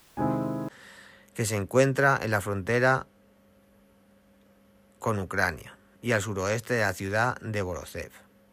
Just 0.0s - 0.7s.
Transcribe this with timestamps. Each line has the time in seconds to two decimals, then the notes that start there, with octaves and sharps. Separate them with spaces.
0.17 C3 D#3 G#3 C4 E4 G#5